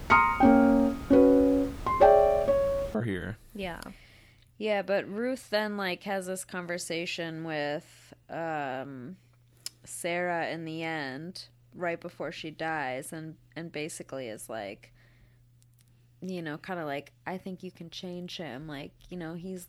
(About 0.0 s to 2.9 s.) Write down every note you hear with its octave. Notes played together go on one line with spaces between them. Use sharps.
A#5 C6 D#6 F6 C#7
A#3 C#4 G5
C#4 F#4 B4
C6
G#4 C#5 D5 E5 G5
C#5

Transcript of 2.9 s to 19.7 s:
are here. Yeah. yeah but ruth then like has this conversation with um sarah in the end right before she dies and and basically is like you know kind of like i think you can change him like you know he's